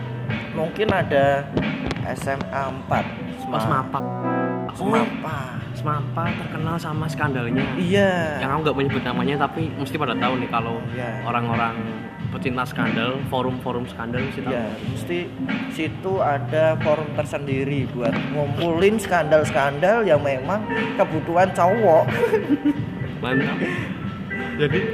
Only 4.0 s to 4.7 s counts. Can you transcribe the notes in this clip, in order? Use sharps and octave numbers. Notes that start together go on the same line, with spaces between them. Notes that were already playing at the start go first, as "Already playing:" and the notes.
Already playing: B2 F#3 B3
C4 E4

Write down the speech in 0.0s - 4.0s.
mungkin ada SMA 4 Oh, Semapa.